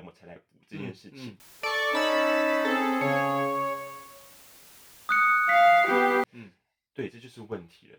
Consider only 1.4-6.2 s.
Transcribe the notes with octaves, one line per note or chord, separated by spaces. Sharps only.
A4 D5 C#6
C#4 D#4 A5 B5 E6
C4 G#4 A4
C#3 C#5
D#6 F#6 C#7
F5 B6
B3 G4 C7